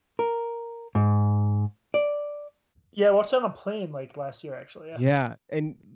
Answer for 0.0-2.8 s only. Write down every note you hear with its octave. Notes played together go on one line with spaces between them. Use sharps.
A#4
G#2
D5